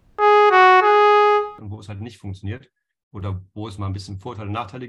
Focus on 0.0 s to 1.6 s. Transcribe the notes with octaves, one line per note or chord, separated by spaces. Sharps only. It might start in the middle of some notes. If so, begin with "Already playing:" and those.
G#4
F#4
G#4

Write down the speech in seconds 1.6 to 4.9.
und wo es halt nicht funktioniert oder wo es mal ein bisschen Vorteile und Nachteile